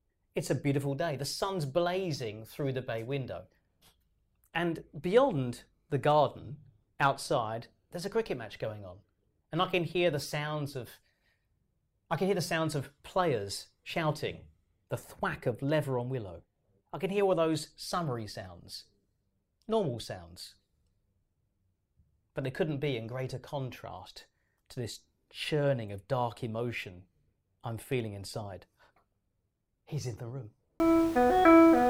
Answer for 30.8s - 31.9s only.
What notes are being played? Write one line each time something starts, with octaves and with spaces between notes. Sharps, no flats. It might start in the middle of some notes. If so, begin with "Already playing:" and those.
Already playing: E4
B3
F#4
E4
B3